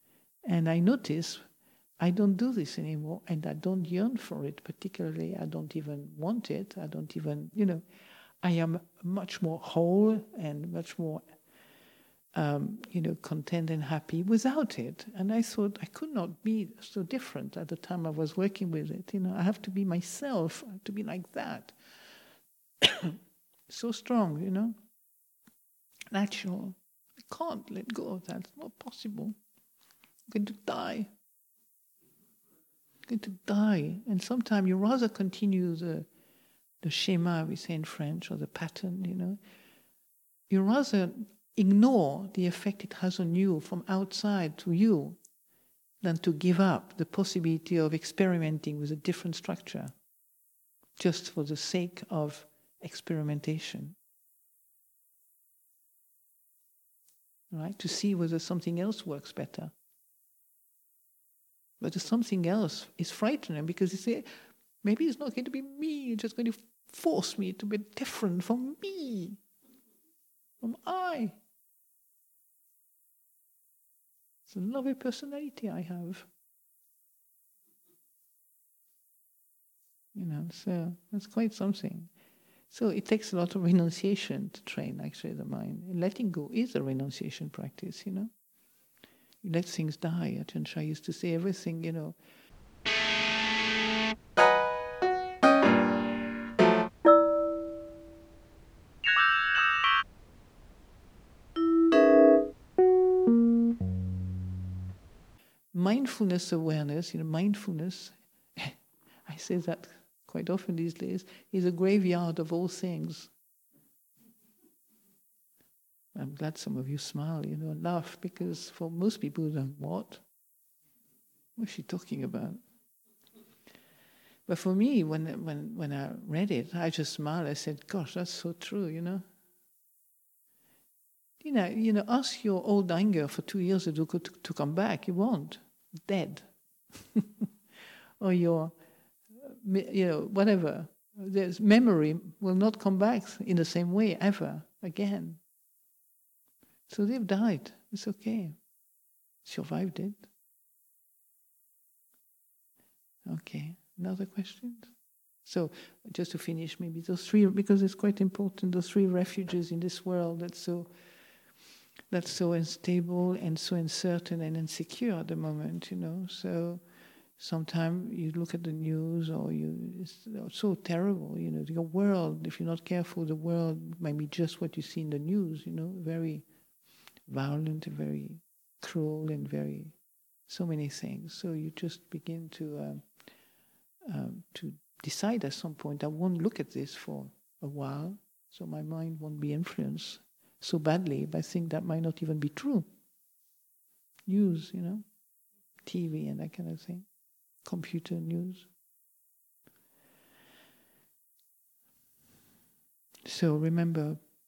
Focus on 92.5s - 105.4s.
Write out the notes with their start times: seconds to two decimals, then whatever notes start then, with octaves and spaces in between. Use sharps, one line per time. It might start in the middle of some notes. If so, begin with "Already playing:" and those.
92.86 A3 G#4
94.37 B4 D#5 F#5 G#5 A#5 B5
95.02 F#4
95.43 C#4 D#5 G5
95.63 G2 A#2
96.59 F3 F#3 A3
97.05 E4 D5 E6
99.04 F#6 G#6 A#6 C#7 E7 F7
99.16 D6 E6 F#6 G6
99.55 D#6 E6 G6 G#6 E7 F#7
99.84 C#6 E6 B6 D7 F#7 G7
101.56 E4
101.92 C#4 D#4 G#4 A#4 B4 E5
102.78 F#4
103.27 A#3
103.81 F#2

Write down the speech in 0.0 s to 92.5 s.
And I notice I don't do this anymore and I don't yearn for it particularly. I don't even want it. I don't even, you know, I am much more whole and much more, um, you know, content and happy without it. And I thought I could not be so different at the time I was working with it. You know, I have to be myself, I have to be like that. so strong, you know, natural. I can't let go of that. It's not possible. I'm going to die going to die. And sometimes you rather continue the, the schema we say in French or the pattern, you know. You rather ignore the effect it has on you from outside to you than to give up the possibility of experimenting with a different structure just for the sake of experimentation. Right? To see whether something else works better. But something else is frightening because you say, maybe it's not going to be me, it's just going to force me to be different from me, from I. It's a lovely personality I have. You know, so that's quite something. So it takes a lot of renunciation to train actually the mind. Letting go is a renunciation practice, you know. You let things die. Ajahn Chah used to say everything, you know.